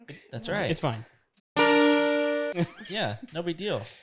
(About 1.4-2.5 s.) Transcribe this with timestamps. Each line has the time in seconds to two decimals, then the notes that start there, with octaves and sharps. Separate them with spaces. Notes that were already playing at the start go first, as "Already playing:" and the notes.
1.57 D4 A#4